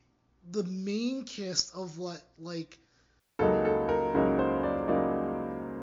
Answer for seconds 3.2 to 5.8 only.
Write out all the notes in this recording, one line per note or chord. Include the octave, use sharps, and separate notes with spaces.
C#2 C#3 F#3 A#3 D#4 A4
A4
A#4
C#2 C#3 F#3 A#3 D#4
C5
D5
C#3 F#3 A#3 D#4 D5